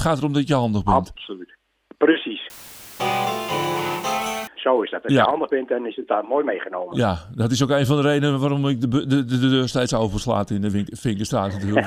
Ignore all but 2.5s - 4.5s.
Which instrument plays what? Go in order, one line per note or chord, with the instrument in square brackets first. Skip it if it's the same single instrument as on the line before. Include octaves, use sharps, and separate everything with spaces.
[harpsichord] B2 G3 B3 [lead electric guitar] G#3 C#4
[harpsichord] A3 [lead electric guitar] F4
[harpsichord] F2 G#2 D3 [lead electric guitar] E3
[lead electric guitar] G2 F#3
[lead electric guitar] A3 [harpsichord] C4 G#4 F5
[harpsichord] E5 F#5 G5